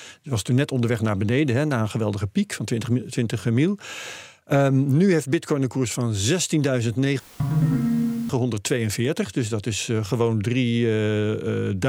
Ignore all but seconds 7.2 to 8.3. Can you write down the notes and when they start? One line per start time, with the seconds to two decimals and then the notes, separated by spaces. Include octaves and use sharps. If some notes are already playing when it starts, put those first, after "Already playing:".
7.40 C#3
7.51 D#3
7.62 C4
7.73 A#3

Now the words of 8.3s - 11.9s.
Dus dat is uh, gewoon 3.400